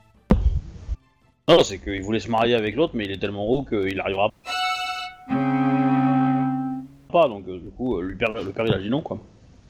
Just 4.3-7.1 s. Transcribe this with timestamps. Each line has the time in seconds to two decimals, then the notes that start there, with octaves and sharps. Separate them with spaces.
4.47 F#5 E6
5.29 C#3 C4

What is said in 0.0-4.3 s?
Non, c'est qu'il voulait se marier avec l'autre, mais il est tellement haut qu'il n'arrivera